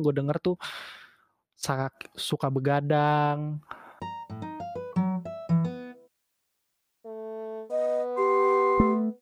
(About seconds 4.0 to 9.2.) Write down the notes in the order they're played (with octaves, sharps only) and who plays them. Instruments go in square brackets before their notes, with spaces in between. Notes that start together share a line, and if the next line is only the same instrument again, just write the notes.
[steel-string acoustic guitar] A#5
A2
D#4
F5
B4
F#3
E5
E3
B3
[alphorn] A3
[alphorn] B3 [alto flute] D#5
[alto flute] G4 [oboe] C6
[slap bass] A3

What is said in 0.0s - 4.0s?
gue denger tuh suka begadang,